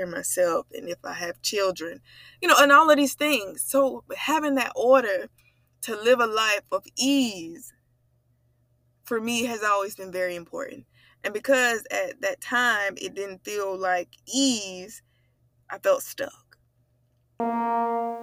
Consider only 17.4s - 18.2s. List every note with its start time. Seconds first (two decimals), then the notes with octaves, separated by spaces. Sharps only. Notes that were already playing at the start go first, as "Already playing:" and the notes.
Already playing: A#3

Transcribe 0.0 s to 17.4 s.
of myself and if i have children you know and all of these things. So having that order to live a life of ease for me has always been very important. And because at that time it didn't feel like ease i felt stuck.